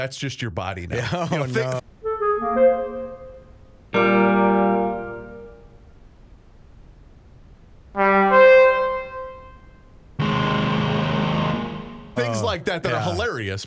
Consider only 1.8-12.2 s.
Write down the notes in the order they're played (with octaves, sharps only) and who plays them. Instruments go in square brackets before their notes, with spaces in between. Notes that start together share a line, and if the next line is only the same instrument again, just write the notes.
[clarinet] A4
G#4
A#3
C5
[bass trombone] A#2 [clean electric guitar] G3 [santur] A#4 D6
[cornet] G3
C5
[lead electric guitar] D#2 G#3